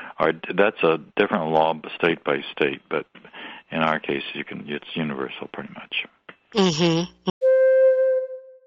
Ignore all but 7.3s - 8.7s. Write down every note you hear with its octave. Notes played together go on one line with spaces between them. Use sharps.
C5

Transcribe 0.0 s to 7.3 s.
are. That's a different law, state by state, but in our case, you can. It's universal, pretty much. Mm-hmm.